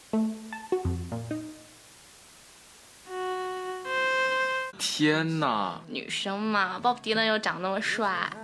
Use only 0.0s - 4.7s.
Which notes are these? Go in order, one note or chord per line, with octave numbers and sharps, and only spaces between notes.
A3
A5
F#4
F2
A#2
D#4
F#4
C5